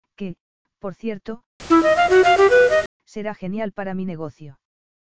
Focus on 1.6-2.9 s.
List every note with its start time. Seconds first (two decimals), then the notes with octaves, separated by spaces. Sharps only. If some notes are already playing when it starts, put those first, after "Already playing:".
1.70 E4
1.83 D#5
1.97 F5
2.10 F#4
2.24 F5
2.37 G4
2.50 B4
2.70 D#5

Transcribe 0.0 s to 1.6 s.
que, por cierto,